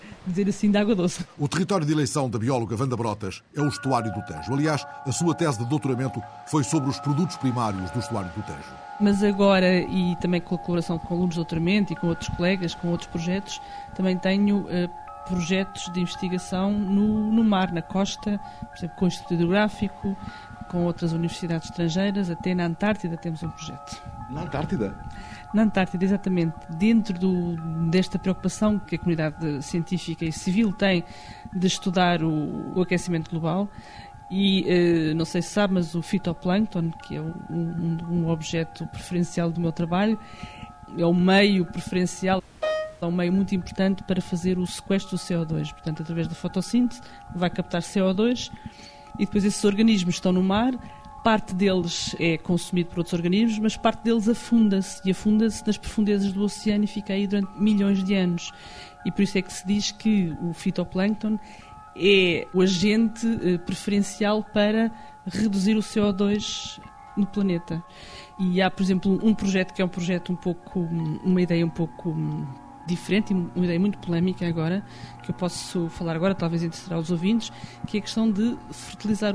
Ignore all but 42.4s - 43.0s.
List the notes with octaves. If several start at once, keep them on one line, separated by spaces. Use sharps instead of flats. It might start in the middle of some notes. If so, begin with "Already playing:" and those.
D#5